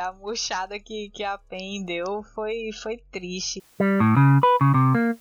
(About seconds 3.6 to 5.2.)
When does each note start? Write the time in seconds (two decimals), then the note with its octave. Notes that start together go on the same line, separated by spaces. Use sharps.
3.80 G3
4.00 A2
4.16 C#3
4.43 B4
4.61 C#3
4.74 C3
4.95 A#3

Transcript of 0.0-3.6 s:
A murchada que, que a PEN deu foi, foi triste.